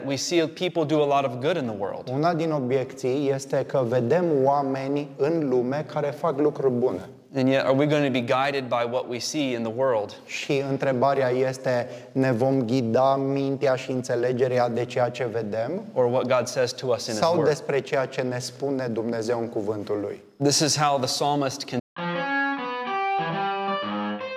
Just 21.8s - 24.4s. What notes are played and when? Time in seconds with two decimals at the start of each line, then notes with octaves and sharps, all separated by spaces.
21.98 F3
22.15 C#4
22.58 B3
22.87 G4
23.19 E3
23.32 G3
23.68 D5
23.83 G#2
24.21 C5